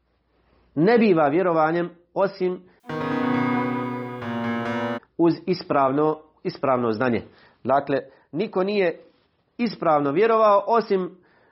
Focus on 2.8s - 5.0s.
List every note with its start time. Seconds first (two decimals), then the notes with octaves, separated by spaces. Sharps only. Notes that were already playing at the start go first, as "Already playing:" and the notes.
2.89 D#3 B3
3.01 C#3
3.11 D#3
3.23 B2
3.34 B2
4.22 A#2 A#3
4.44 A#2
4.65 A#2 B3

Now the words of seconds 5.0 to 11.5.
uz ispravno, ispravno znanje. Dakle, niko nije ispravno vjerovao osim